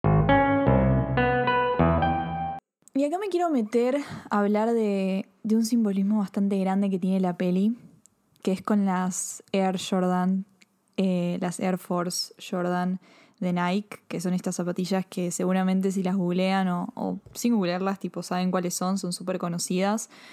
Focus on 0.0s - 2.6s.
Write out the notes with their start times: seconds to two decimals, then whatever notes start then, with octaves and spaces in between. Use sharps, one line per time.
0.04 G#1
0.29 C#4
0.67 C2
1.17 B3
1.47 B4
1.79 E2
2.02 G5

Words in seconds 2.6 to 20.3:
Y acá me quiero meter a hablar de un simbolismo bastante grande que tiene la peli, que es con las Air Jordan, eh, las Air Force Jordan de Nike, que son estas zapatillas que seguramente si las googlean o, sin googlearlas, tipo saben cuáles son, son súper conocidas,